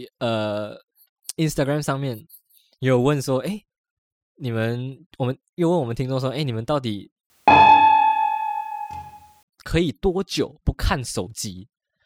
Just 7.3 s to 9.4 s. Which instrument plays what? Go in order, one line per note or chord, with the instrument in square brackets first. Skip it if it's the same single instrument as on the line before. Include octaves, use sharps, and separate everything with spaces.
[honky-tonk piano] G#5 A5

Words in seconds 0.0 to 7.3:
呃 Instagram 上面 有问说，哎，你们我们又问我们听众说，哎，你们到底